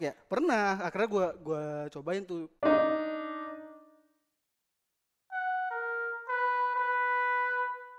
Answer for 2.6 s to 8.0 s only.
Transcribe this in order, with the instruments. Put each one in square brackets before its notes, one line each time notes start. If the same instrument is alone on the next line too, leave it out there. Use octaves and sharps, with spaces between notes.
[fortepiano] D4 D#4
[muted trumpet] F#5
A#4
B4
B4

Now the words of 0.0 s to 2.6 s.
ya? pernah akhirnya gua gua cobain tuh.